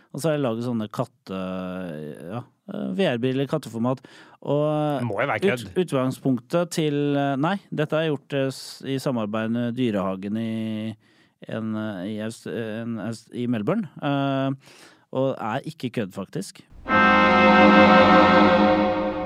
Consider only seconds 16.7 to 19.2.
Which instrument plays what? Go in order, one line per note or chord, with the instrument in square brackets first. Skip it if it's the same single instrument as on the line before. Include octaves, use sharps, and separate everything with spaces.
[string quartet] F#2 F3 [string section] G#3 D#4 F#4 [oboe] C4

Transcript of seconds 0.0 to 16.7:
Og så har jeg laget sånne katte... Ja, VR-briller i katteformat. Og må jo være kødd. ut, utgangspunktet til Nei, dette er gjort i samarbeid med Dyrehagen i, en, i, en, i Melbourne. Uh, og er ikke kødd, faktisk.